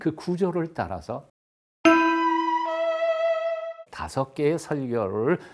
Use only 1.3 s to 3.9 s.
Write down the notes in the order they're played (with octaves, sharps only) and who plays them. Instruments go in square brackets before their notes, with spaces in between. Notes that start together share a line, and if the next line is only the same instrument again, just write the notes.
[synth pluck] E4 G6 D#7 [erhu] B5
[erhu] E5